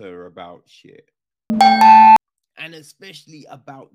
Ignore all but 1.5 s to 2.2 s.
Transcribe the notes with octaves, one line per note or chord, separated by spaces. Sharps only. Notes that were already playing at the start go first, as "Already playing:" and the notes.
Already playing: A3
G5
A5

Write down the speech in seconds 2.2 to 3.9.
And especially about